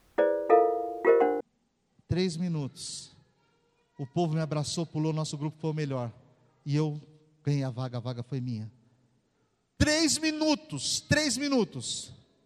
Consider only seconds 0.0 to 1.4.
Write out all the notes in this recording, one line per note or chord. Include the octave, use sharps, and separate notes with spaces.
E4 G#4 B4 C5 D5
E4 F4 A4 A#4 D#5 F5
F4 G4 A#4 C5 D#5
D4 C5 F#5 C6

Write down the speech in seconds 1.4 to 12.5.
Três minutos. O povo me abraçou, pulou, nosso grupo foi o melhor. e eu ganhei a vaga, a vaga foi minha. Três minutos, três minutos.